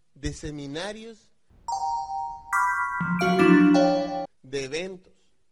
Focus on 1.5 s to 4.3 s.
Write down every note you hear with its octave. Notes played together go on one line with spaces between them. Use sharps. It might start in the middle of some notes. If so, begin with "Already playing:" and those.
G5 A#5
B5 C#6 D6 F6 G6 B6
F3
F#3 F#4 F5 F6 D7
F3 F#3 D4 E4 D6 A6
C#5 F5 G5